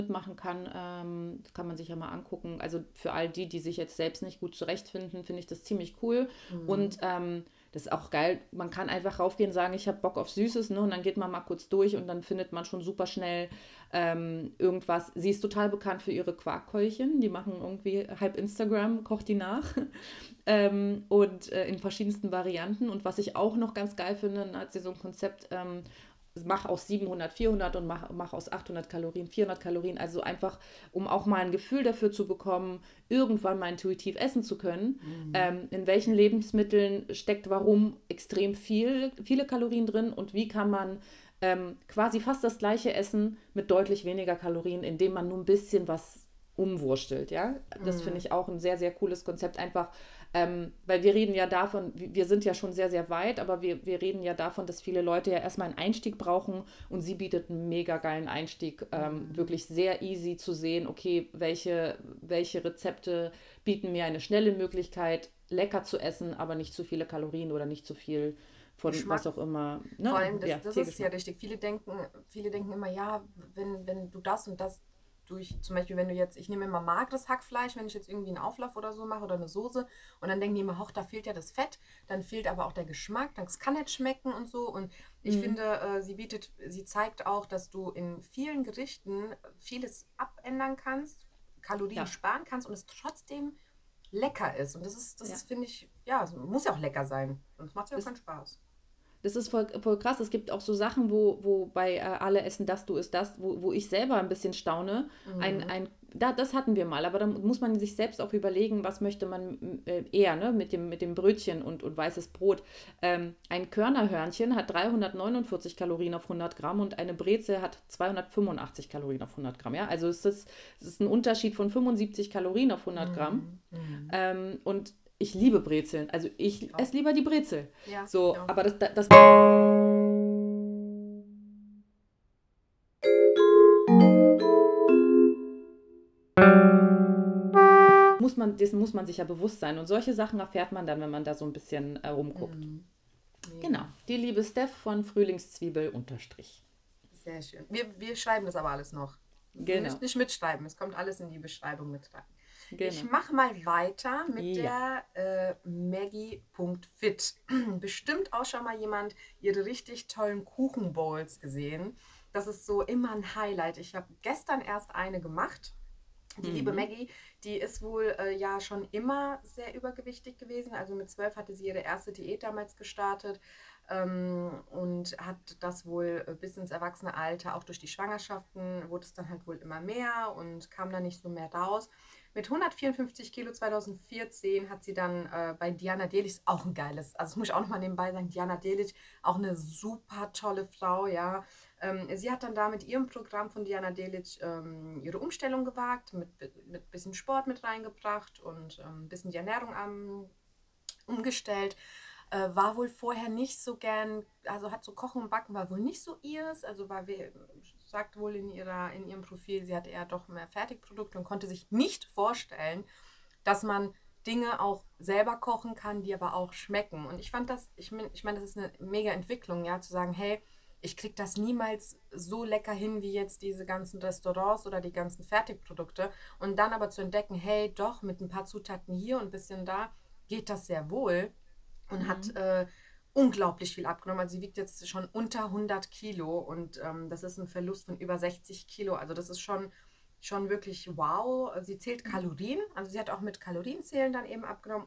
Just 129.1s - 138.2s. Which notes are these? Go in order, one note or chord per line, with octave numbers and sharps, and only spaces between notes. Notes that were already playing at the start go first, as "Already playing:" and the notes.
G#3 C#5
F4 G#4 C5 D5
F4 G#4 A4 C6
F#3 A#3 A#4 G#5
D#4 C5 D#5
E4 G#4 A4 E5 B5
C4 F4 G#4
F#3 G3
G4